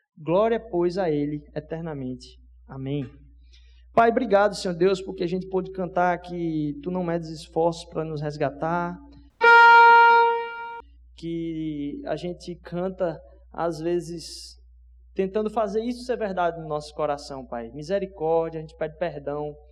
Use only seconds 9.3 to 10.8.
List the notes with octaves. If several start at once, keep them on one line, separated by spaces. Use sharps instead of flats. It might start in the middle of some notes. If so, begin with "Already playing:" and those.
A#4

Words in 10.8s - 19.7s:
que a gente canta, às vezes, tentando fazer isso ser verdade no nosso coração, Pai. Misericórdia, a gente pede perdão